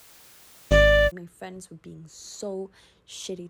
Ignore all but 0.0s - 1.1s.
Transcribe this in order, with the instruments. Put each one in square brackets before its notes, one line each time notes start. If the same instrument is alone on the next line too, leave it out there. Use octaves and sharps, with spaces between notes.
[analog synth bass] G#1 [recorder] D5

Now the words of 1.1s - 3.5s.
my friends were being so shitty